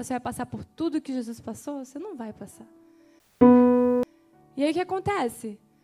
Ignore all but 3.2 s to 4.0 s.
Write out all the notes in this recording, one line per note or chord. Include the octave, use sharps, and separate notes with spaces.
B3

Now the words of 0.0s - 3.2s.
Você vai passar por tudo que Jesus passou? Você não vai passar.